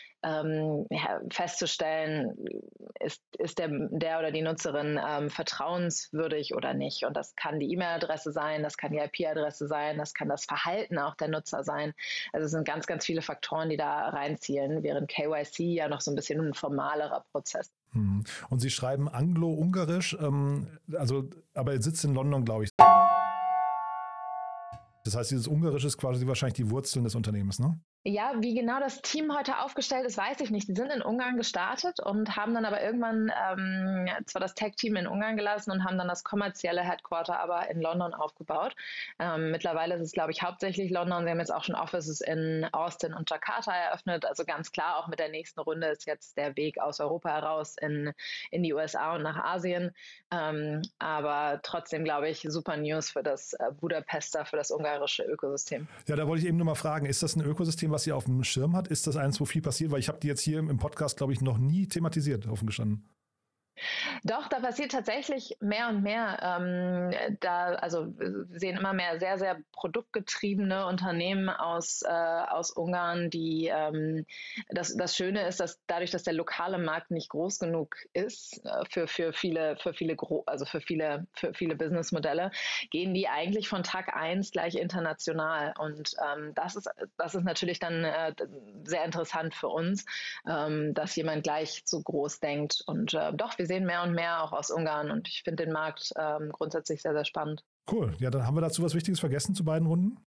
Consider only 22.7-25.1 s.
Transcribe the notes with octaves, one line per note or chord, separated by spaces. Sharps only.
F5 F#5 A5 C#6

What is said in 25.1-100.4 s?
Das heißt, dieses Ungarisch ist quasi wahrscheinlich die Wurzeln des Unternehmens, ne? Ja, wie genau das Team heute aufgestellt ist, weiß ich nicht. Die sind in Ungarn gestartet und haben dann aber irgendwann ähm, zwar das Tech-Team in Ungarn gelassen und haben dann das kommerzielle Headquarter aber in London aufgebaut. Ähm, mittlerweile ist es, glaube ich, hauptsächlich London. Sie haben jetzt auch schon Offices in Austin und Jakarta eröffnet. Also ganz klar, auch mit der nächsten Runde ist jetzt der Weg aus Europa heraus in, in die USA und nach Asien. Ähm, aber trotzdem, glaube ich, super News für das äh, Budapester, für das ungarische Ökosystem. Ja, da wollte ich eben nur mal fragen, ist das ein Ökosystem, was ihr auf dem Schirm hat? Ist das eins, wo viel passiert? Weil ich habe die jetzt hier im Podcast, glaube ich, noch nie thematisiert, offen gestanden. Doch, da passiert tatsächlich mehr und mehr. Ähm, da, also wir sehen immer mehr sehr, sehr produktgetriebene Unternehmen aus, äh, aus Ungarn, die ähm, das, das Schöne ist, dass dadurch, dass der lokale Markt nicht groß genug ist äh, für, für viele, für viele also für viele, für viele Businessmodelle, gehen die eigentlich von Tag eins gleich international. Und ähm, das ist, das ist natürlich dann äh, sehr interessant für uns, ähm, dass jemand gleich so groß denkt. Und äh, doch, wir sehen mehr und mehr auch aus Ungarn und ich finde den Markt ähm, grundsätzlich sehr, sehr spannend. Cool. Ja, dann haben wir dazu was Wichtiges vergessen zu beiden Runden.